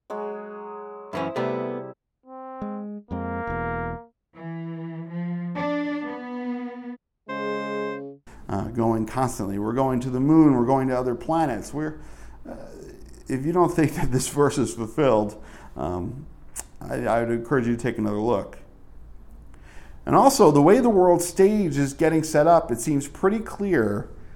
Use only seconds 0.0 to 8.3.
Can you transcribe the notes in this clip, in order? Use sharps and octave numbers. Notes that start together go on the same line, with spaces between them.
F#3 G#3 G#4
F#2 E3 C#4 E4 C5
C3 G3 A3 B3
C4
G#3
F2 G#3 A#3 C4
E1 E2
E3
F3
D4
B3
C#3 G#3 C5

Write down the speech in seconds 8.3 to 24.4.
uh, going constantly. We're going to the moon, we're going to other planets. We're, uh, if you don't think that this verse is fulfilled, um, I, I would encourage you to take another look. And also, the way the world stage is getting set up, it seems pretty clear